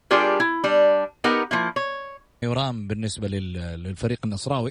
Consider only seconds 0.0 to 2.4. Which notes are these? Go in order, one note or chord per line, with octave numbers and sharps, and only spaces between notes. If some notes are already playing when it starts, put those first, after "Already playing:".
G3 D4 F4 G4 G#4 A#4
E4
G3 D4
B3 D#4 G4 A#4 F#5
F3 A#3 E4
C#5